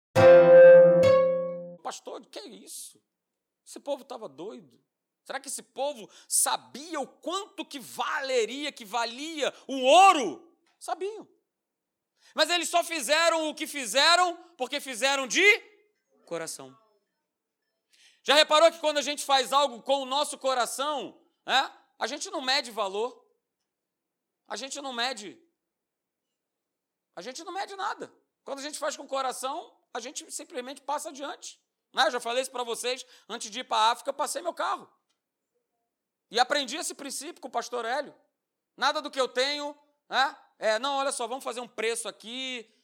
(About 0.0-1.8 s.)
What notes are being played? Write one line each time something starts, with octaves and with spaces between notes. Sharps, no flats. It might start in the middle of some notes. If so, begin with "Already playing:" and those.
E3 F3 C4
C#5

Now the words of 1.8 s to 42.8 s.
Pastor, que é isso? Esse povo estava doido. Será que esse povo sabia o quanto que valeria, que valia o ouro? Sabiam. Mas eles só fizeram o que fizeram porque fizeram de coração. Já reparou que quando a gente faz algo com o nosso coração, é, a gente não mede valor. A gente não mede. A gente não mede nada. Quando a gente faz com o coração, a gente simplesmente passa adiante. Né? Eu já falei isso para vocês, antes de ir para a África, passei meu carro. E aprendi esse princípio com o pastor Hélio. Nada do que eu tenho, né? é, não, olha só, vamos fazer um preço aqui.